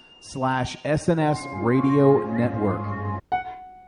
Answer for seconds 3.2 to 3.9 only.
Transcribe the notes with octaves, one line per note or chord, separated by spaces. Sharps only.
F#5